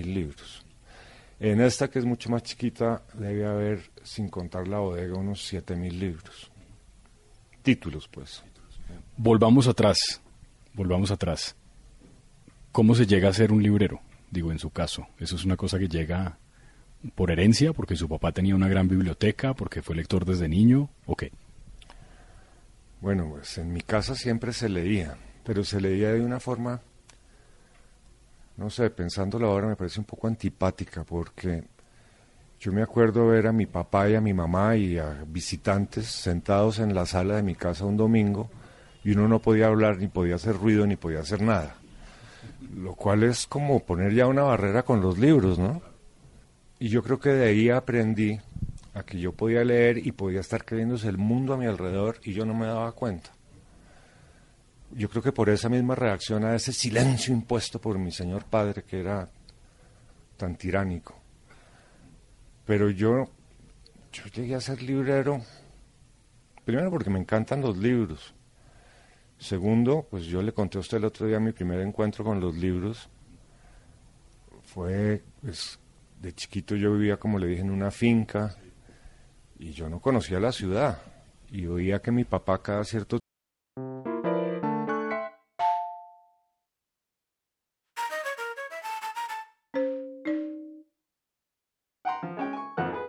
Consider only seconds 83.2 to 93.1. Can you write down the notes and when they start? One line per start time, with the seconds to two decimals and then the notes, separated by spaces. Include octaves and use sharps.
83.77 C3
84.05 A#3 E4 F4
84.24 F3 E4 A#4 B4 D5
84.63 D3 A3 A#4 A5
84.87 A3 D4 A4 G#5 C#6 F#6
85.11 E5 G5 C6 B6 C#7
85.59 F5 A5
87.97 A#5
88.11 D#5
88.25 C#5
88.38 A#4
88.57 C#5
88.70 E5
88.83 A5
89.02 A5
89.15 A#5
89.29 A5
89.74 C#4 C5
90.25 D#4 D5
92.05 F#5 G5 A#5 C6
92.23 F3
92.37 G#3 C#4 G5
92.53 G#5 C#6
92.77 G#1 F2 F3 A#3 F#5 F#6
92.93 G#4 B4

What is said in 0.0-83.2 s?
libros. En esta, que es mucho más chiquita, debe haber, sin contar la bodega, unos 7.000 libros. Títulos, pues. Volvamos atrás, volvamos atrás. ¿Cómo se llega a ser un librero? Digo, en su caso, ¿eso es una cosa que llega por herencia, porque su papá tenía una gran biblioteca, porque fue lector desde niño, o qué? Bueno, pues en mi casa siempre se leía, pero se leía de una forma, no sé, pensándolo ahora me parece un poco antipática, porque yo me acuerdo ver a mi papá y a mi mamá y a visitantes sentados en la sala de mi casa un domingo y uno no podía hablar, ni podía hacer ruido, ni podía hacer nada. Lo cual es como poner ya una barrera con los libros, ¿no? Y yo creo que de ahí aprendí a que yo podía leer y podía estar creyéndose el mundo a mi alrededor y yo no me daba cuenta. Yo creo que por esa misma reacción a ese silencio impuesto por mi señor padre que era tan tiránico. Pero yo, yo llegué a ser librero, primero porque me encantan los libros. Segundo, pues yo le conté a usted el otro día mi primer encuentro con los libros. Fue, pues, de chiquito yo vivía, como le dije, en una finca y yo no conocía la ciudad. Y oía que mi papá cada cierto